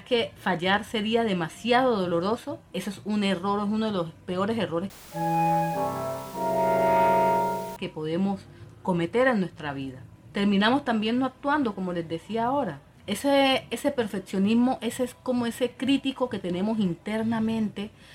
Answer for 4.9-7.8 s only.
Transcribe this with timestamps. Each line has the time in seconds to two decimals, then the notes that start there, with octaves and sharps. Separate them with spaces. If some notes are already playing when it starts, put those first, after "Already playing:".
5.14 E3 D5 G#5
5.74 G2 C3 G3 A3
6.35 C2 F#3 G#4 E5 F5 A#5